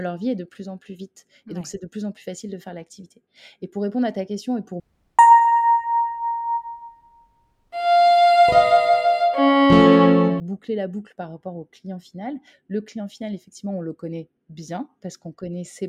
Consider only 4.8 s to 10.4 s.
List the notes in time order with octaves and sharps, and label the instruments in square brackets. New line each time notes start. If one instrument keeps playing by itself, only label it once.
[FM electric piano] A#5
[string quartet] F5
[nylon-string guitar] B4 D#5
[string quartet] C#4
[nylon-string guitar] F3 A3